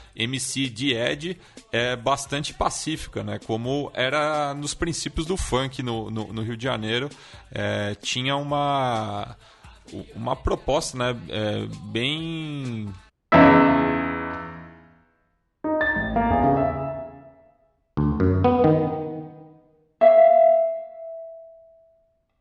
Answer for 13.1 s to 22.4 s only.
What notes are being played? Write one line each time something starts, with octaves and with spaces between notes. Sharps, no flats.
E2 C#3 C#4 D#4 E4 E5
D#4
A6
A1
A#3
E2
C#3
E5
D2
F#2
B3
D#3
E5 F5